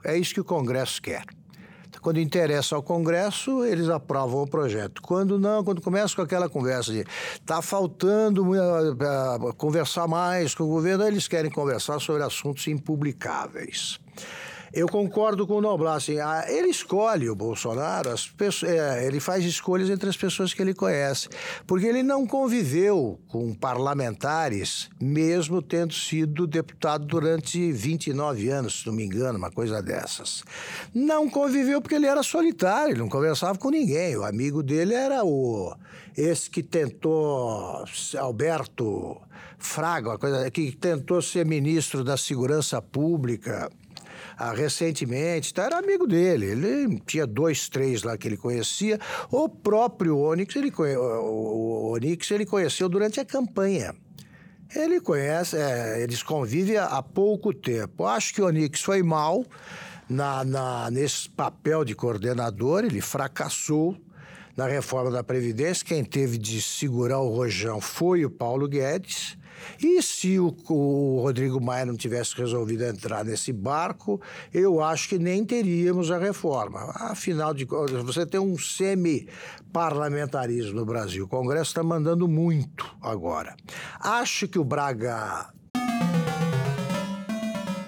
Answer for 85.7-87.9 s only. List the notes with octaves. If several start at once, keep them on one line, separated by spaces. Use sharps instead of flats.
B3
A#3
F3
E3
D#3
E3
C3
C#3
F#3
F#3
G3
A3
A3
G3
F#3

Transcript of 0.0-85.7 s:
É isso que o Congresso quer. Quando interessa ao Congresso, eles aprovam o projeto. Quando não, quando começa com aquela conversa de está faltando uh, uh, conversar mais com o governo, eles querem conversar sobre assuntos impublicáveis. Eu concordo com o Noblar, assim, ele escolhe o Bolsonaro, as pessoas, é, ele faz escolhas entre as pessoas que ele conhece, porque ele não conviveu com parlamentares, mesmo tendo sido deputado durante 29 anos, se não me engano, uma coisa dessas. Não conviveu porque ele era solitário, ele não conversava com ninguém. O amigo dele era o esse que tentou Alberto Fraga, uma coisa que tentou ser ministro da Segurança Pública ah, recentemente, tá, era amigo dele. Ele tinha dois, três lá que ele conhecia. O próprio Onyx, ele, o Onyx, ele conheceu durante a campanha. Ele conhece, é, eles convivem há pouco tempo. Acho que o Onyx foi mal na, na, nesse papel de coordenador, ele fracassou na reforma da Previdência. Quem teve de segurar o rojão foi o Paulo Guedes. E se o, o, Rodrigo Maia não tivesse resolvido entrar nesse barco, eu acho que nem teríamos a reforma. Afinal de contas, você tem um semi-parlamentarismo no Brasil. O Congresso está mandando muito agora. Acho que o Braga